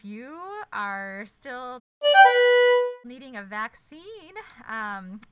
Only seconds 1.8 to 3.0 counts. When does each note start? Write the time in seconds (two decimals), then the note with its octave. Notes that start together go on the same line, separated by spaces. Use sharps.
2.03 D5
2.14 G5
2.25 B4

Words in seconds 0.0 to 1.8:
you are still